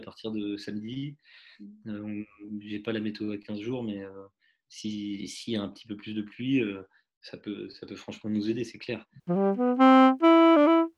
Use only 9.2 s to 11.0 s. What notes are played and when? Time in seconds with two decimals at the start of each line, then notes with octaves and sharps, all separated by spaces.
9.29 F3
9.36 G3
9.57 B3
9.79 C4
10.23 E4
10.56 D4
10.67 E4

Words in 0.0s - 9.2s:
à partir de samedi. Je J'ai pas la météo à 15 jours, mais s'il y a un petit peu plus de pluie, ça, peut, ça peut franchement nous aider, c'est clair.